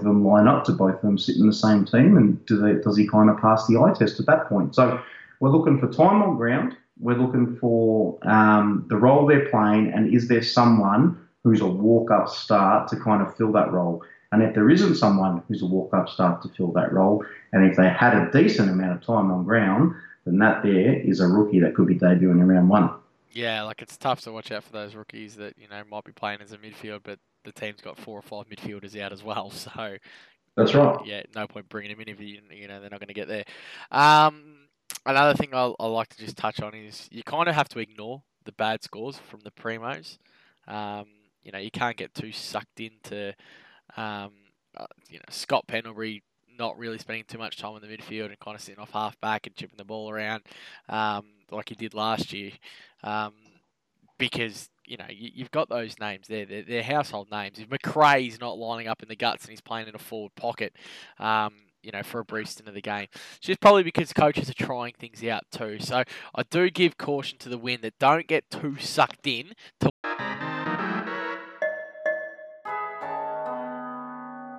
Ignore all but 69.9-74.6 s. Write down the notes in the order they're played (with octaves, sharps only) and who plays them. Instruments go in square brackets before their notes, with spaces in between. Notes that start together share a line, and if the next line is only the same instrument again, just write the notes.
[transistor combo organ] D#4 F4 A#4 D5 E5 G#5
C3 G#3 D5 A#5 B5
D#3 C4 A5
D#3 E3 F#3 A#3 D#4
F#3 G#3 A3 E4 G4
E4 A#4 B4 C#5
[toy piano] D#5
D#5
[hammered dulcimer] G#4 B4 E5
D#3 C#4 A5
B3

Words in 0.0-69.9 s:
of them line up? Do both of them sit in the same team? And do they, does he kind of pass the eye test at that point? So we're looking for time on ground. We're looking for um, the role they're playing, and is there someone who's a walk up start to kind of fill that role? And if there isn't someone who's a walk up start to fill that role, and if they had a decent amount of time on ground, then that there is a rookie that could be debuting in round one. Yeah, like it's tough to watch out for those rookies that you know might be playing as a midfield, but the team's got four or five midfielders out as well. So that's right. Yeah, no point bringing them in if you you know they're not going to get there. Um, another thing I I like to just touch on is you kind of have to ignore the bad scores from the primos. Um, you know, you can't get too sucked into um, uh, you know Scott Pendlebury not really spending too much time in the midfield and kind of sitting off half back and chipping the ball around um, like he did last year. Um, because you know you, have got those names there; they're, they're, household names. If Macrae's not lining up in the guts and he's playing in a forward pocket, um, you know, for a brief stint of the game, it's just probably because coaches are trying things out too. So I do give caution to the win that don't get too sucked in to